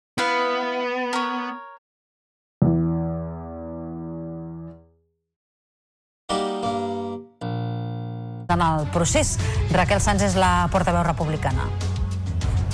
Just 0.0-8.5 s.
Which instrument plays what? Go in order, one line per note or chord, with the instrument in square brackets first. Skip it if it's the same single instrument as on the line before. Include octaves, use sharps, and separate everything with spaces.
[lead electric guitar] B3 [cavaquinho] E4 B4 F5
[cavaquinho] A#4 C#5
[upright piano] E2 E3
[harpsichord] G3 A#3 D#4 F#4 G4
G2 A#3
A#1